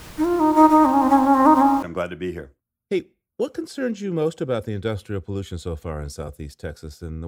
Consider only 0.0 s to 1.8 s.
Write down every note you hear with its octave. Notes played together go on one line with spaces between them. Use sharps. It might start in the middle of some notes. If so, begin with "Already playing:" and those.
D#4
F4
D#4
D#4
D#4
C4
C#4
C4
C#4
C4
C#4
C4
D#4
C4
C#4